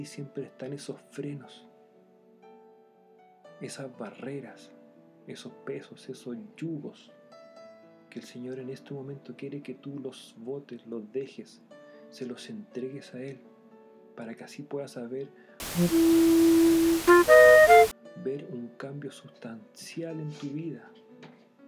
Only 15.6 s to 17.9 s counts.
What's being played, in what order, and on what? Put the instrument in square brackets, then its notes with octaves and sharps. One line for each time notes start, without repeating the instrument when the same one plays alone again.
[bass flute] F3
E4
[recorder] F4
[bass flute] B4 [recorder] D#5
[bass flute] A4 [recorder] F5